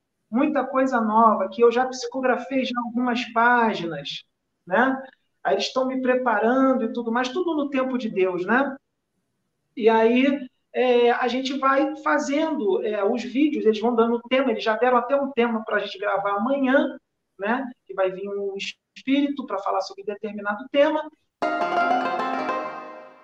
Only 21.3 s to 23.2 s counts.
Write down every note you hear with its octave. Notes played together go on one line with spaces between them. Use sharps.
D#4 F5
F3 F5
F#5
C4 F5
F#5
F3 C5
C4 A4
A#4
D#3
C5